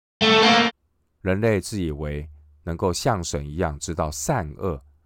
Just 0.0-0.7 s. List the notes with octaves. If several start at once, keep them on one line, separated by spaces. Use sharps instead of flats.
A3
A#3